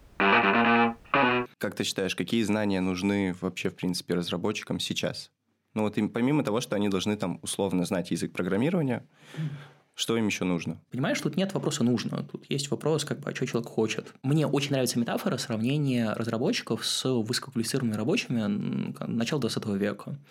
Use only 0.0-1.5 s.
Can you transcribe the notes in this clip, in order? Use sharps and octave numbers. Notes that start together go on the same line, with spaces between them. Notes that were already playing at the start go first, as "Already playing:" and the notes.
G2
A#2
G2
A#2
A#2
C#3
B2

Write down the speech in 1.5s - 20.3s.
Как ты считаешь, какие знания нужны вообще, в принципе, разработчикам сейчас? Ну вот им, помимо того, что они должны там условно знать язык программирования, что им еще нужно? Понимаешь, тут нет вопроса «нужно». Тут есть вопрос, как бы, а что человек хочет. Мне очень нравится метафора сравнения разработчиков с высококвалифицированными рабочими начала 20 века.